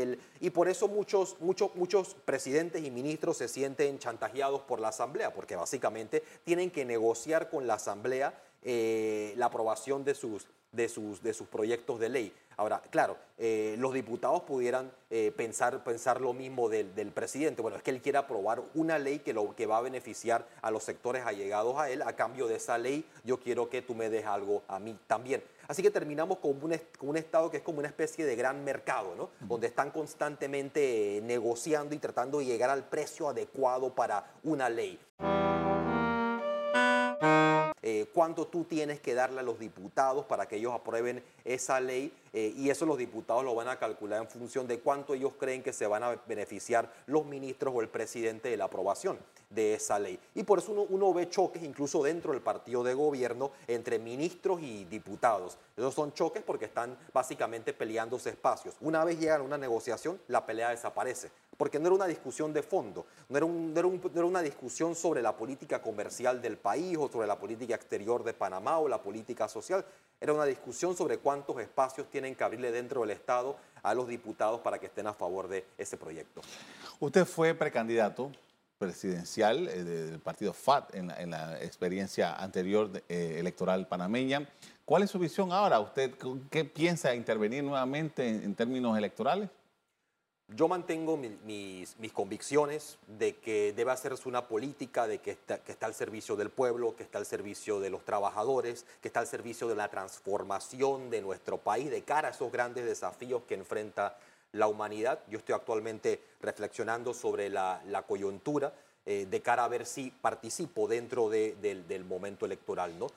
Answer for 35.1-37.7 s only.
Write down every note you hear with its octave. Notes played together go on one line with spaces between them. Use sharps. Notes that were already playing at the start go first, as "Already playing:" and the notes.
E2 G3
A#3
D5
B3
D#3 D#4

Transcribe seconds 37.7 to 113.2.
Eh, cuánto tú tienes que darle a los diputados para que ellos aprueben esa ley eh, y eso los diputados lo van a calcular en función de cuánto ellos creen que se van a beneficiar los ministros o el presidente de la aprobación de esa ley. Y por eso uno, ve choques incluso dentro del partido de gobierno entre ministros y diputados. Esos son choques porque están básicamente espacios. Una vez llegan a una negociación, la pelea desaparece. Porque no era una discusión de fondo, no era, no era una discusión sobre la política comercial del país o sobre la política exterior de Panamá o la política social. Era una discusión sobre cuántos espacios tienen que abrirle dentro del Estado a los diputados para que estén a favor de ese proyecto. Usted fue precandidato presidencial eh, del partido FAT en la, experiencia anterior eh, electoral panameña. ¿Cuál es su visión ahora? ¿Usted qué piensa intervenir nuevamente en, términos electorales? Yo mantengo mis, convicciones de que debe hacerse una política de que está, que está al servicio del pueblo, que está al servicio de los trabajadores, que está al servicio de la transformación de nuestro país de cara a esos grandes desafíos que enfrenta la humanidad. Yo estoy actualmente reflexionando sobre la, coyuntura eh, de cara a ver si participo dentro del momento electoral, ¿no?